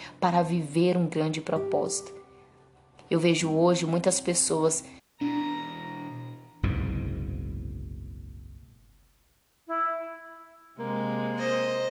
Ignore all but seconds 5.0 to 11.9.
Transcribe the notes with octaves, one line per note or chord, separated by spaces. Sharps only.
B2 E3 D4 A#5
F#1 C2 G#2 B2
E4
C3 G#3 A#3
C5 D#5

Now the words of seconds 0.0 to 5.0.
para viver um grande propósito. Eu vejo hoje muitas pessoas